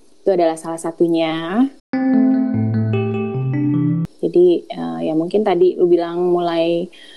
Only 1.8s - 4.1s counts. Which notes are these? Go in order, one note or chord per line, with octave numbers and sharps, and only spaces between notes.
C4
A3
A3
A2
A3
G4
G4
C3
D4
E3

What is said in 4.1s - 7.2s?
Jadi uh, ya mungkin tadi lo bilang mulai